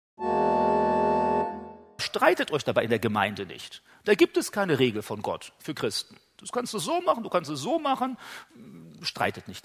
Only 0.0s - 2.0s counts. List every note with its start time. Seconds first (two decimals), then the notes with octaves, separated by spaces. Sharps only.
0.20 E2 G#3 A#3 F#4 A5